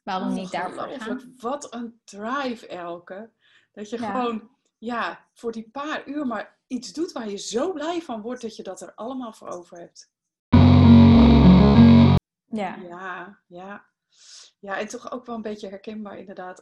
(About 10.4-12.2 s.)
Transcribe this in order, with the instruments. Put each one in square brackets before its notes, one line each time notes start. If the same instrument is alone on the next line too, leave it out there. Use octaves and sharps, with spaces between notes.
[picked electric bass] F#2 C#3 B3
A#3
C#2 C#3
F#3
G#3
F#2 C#3 A#3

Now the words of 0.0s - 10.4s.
Waarom niet daarvoor gaan? Wat een drive, Elke. Dat je gewoon ja, voor die paar uur maar iets doet waar je zo blij van wordt dat je dat er allemaal voor over hebt.